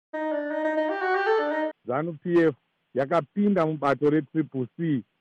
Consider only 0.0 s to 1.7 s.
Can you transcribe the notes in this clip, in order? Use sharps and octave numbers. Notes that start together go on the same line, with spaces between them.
D#4
D4
D#4
D#4
D#4
G4
F#4
G4
A4
D4
D#4